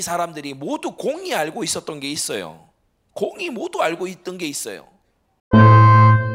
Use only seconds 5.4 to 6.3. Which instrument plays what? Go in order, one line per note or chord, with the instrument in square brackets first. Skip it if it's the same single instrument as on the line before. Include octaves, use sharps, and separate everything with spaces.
[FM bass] A2 [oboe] C5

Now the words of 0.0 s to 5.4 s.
사람들이 모두 공이 알고 있었던 게 있어요. 공이 모두 알고 있던 게 있어요.